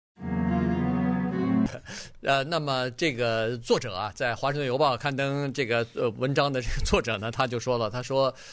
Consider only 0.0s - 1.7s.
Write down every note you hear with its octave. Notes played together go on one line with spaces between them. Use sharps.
E2 C#3 F#3 A#3
F4
C#3 F#3 B3
A2 F#3 A3 C4 F#4